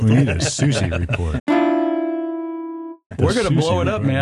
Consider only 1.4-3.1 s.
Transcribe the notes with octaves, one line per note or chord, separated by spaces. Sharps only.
D4 E4 F4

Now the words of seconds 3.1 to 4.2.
The We're going to blow it up, report. man.